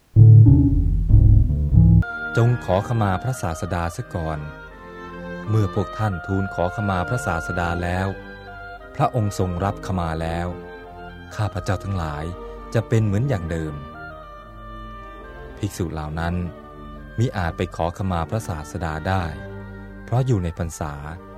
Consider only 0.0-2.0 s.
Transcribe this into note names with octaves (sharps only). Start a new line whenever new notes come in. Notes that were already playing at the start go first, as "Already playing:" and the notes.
A2 D3
D#2 C3 C#4 D4
F#1 D#2
D#1 C2 G#2 B2
D2
C2 G#2 E3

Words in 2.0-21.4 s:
จงขอขมาพระศาสดาซะก่อนเมื่อพวกท่านทูลขอขมาพระศาสดาแล้วพระองค์ทรงรับขมาแล้วข้าพระเจ้าทั้งหลายจะเป็นเหมือนอย่างเดิมภิกษุเหล่านั้นมิอาจไปขอขมาพระศาสดาได้เพราะอยู่ในพรรษา